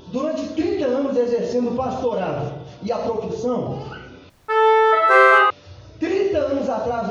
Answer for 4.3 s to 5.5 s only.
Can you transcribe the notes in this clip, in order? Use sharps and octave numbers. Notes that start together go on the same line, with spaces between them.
A4
E5
G4 C5
G#4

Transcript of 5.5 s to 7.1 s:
30 anos atrás,